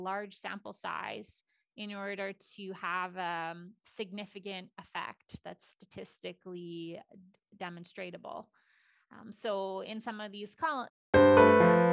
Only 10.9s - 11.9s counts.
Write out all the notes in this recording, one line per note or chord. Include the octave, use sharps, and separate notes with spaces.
G2 C5
A3 B4
F3